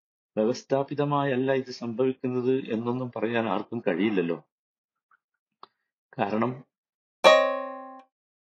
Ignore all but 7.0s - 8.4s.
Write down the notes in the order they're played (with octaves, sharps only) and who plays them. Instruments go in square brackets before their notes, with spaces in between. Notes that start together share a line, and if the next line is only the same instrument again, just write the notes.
[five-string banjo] C4 C#5 D#5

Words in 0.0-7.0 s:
വ്യവസ്ഥാപിതമായല്ല ഇത് സംഭവിക്കുന്നത് എന്നൊന്നും പറയാൻ ആർക്കും കഴിയില്ലല്ലോ. കാരണം